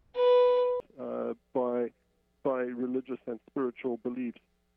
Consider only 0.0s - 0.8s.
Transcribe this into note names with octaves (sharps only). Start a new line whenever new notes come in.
B4